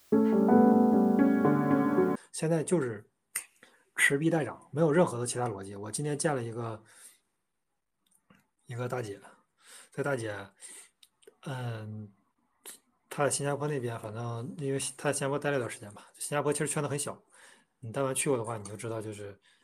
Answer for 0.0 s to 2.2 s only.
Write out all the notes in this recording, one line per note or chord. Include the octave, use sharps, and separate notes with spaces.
A3 C#4
G3
C#4
B3
A3
C#4
B3
G3 C#4
C#4
D3
C#4
F#3